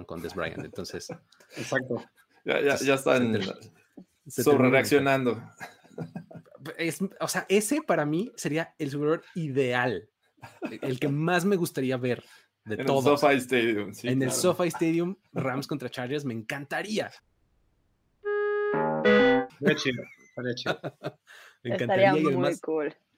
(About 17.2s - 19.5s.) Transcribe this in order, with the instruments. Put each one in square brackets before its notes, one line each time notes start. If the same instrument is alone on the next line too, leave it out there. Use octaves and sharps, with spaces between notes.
[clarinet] G#4
[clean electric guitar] D#2
[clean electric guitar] G#3 [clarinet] B4
[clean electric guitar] C3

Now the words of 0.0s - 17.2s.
con Des Bryant, entonces. Exacto. Ya, ya, ya están sobre reaccionando o sea, ese para mí sería el Super ideal, el que más me gustaría ver de en todos. El SoFi Stadium, en el SoFi Stadium, Rams contra Chargers, me encantaría.